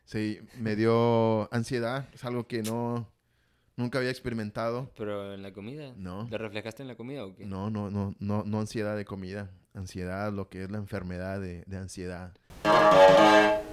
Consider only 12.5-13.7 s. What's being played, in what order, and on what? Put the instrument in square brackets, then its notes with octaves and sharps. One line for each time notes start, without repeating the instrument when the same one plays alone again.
[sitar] G#2
A#2
G#2
F#2
F#2
G#2